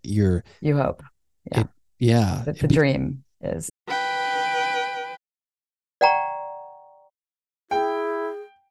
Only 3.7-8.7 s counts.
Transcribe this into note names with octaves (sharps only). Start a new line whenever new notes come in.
B4 G5
D5 F#5 G5 A#5 C#6
E4 G#4 G5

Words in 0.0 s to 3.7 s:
You're you hope. Yeah. yeah. That the be- dream is.